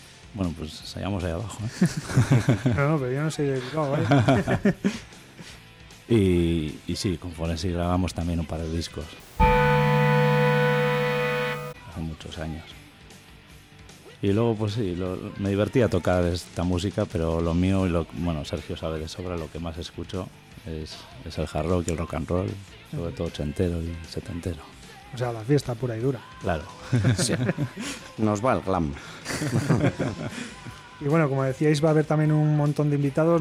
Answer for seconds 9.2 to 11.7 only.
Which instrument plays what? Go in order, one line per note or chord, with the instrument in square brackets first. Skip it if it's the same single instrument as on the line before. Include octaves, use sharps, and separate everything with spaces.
[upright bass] D3 G#3 [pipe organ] A3 B3 D#5 [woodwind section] B4 [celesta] A5 D7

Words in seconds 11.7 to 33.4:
hace muchos años. Y luego, pues sí, lo- me divertía tocar esta música, pero lo mío, y lo, bueno, Sergio sabe de sobra, lo que más escucho es, es el hard rock y el rock and roll, sobre todo ochentero y setentero. O sea, la fiesta pura y dura. Claro. Sí. Nos va el glam. Y bueno, como decíais, va a haber también un montón de invitados.